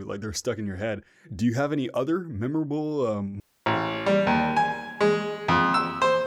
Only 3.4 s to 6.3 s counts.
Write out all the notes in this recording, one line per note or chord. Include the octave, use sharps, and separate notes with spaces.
A1
G3
D#2
G#5
G#3
F2
E6
C5